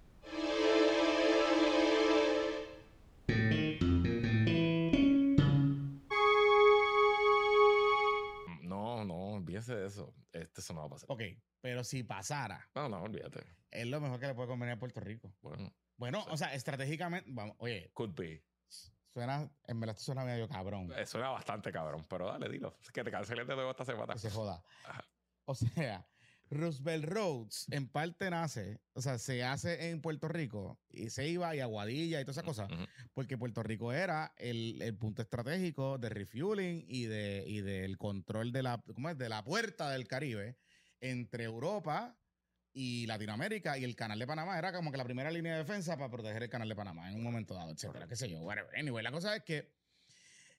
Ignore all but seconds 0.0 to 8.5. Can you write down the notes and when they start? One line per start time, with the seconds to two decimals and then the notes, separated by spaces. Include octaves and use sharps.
0.20 D#4 E4 A4 C5 D5 G#5
3.29 A2
3.51 D#3
3.81 F2
4.04 A#2
4.23 A2
4.47 E3
4.93 C#4
5.38 C#3
6.10 G#4 C#6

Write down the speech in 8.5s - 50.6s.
no, no, olvídense de eso. Este, eso no va a pasar. Ok, pero si pasara, No, no, olvídate. es lo mejor que le puede convenir a Puerto Rico. Bueno, Bueno, o sea, estratégicamente, vamos, oye, could be. suena, en verdad suena medio cabrón. Eh, Suena bastante cabrón, pero dale, dilo. Que te canceles de nuevo esta semana. que se joda. Ajá. O sea, Roosevelt Roads en parte nace, o sea, se hace en Puerto Rico y se iba y Aguadilla y todas esas cosas, porque Puerto Rico era el, el punto estratégico de refueling y, de, y del control de la, ¿cómo es? de la puerta del Caribe entre Europa y Latinoamérica y el canal de Panamá era como que la primera línea de defensa para proteger el canal de Panamá en un momento dado, etcétera, qué sé yo, whatever. Anyway, la cosa es que